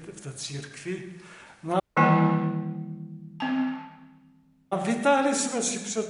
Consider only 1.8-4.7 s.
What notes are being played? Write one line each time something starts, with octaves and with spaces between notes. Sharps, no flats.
D#3 E3 G3 A#3 E4 G#5
C4 A5